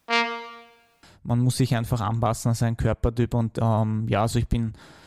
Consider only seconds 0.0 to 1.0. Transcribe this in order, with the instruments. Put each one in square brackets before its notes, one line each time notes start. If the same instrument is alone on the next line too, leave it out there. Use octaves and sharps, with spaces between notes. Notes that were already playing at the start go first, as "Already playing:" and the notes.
[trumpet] A#3